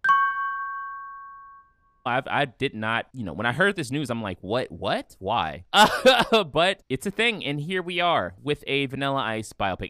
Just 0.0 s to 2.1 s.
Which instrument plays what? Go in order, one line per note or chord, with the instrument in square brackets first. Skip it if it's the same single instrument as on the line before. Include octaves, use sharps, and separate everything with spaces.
[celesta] C#6 G6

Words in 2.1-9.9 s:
I've I did not, you know, when I heard this news, I'm like, what? What? Why? but it's a thing, and here we are with a Vanilla Ice biopic.